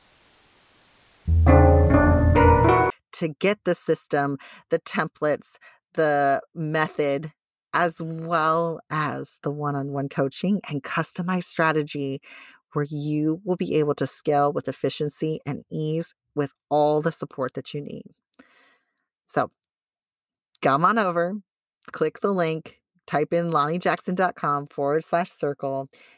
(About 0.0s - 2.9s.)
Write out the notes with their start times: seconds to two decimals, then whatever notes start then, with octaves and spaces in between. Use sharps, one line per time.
1.28 E2
1.46 C#3 C4 D4
1.90 F1 E2 A#2 C#4 D4
2.35 D4 A#4 B4
2.64 E4 F#4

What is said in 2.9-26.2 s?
to get the system, the templates, the method, as well as the one on one coaching and customized strategy where you will be able to scale with efficiency and ease with all the support that you need. So come on over, click the link, type in lanijackson.com forward slash circle,